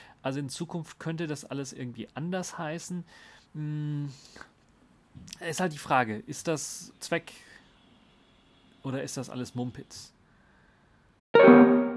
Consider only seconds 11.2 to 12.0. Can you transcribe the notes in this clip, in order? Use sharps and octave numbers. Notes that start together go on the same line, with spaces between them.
B3 G4 A#4 C#5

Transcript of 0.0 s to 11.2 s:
Also in Zukunft könnte das alles irgendwie anders heißen. Hm, ist halt die Frage, ist das Zweck oder ist das alles Mumpitz?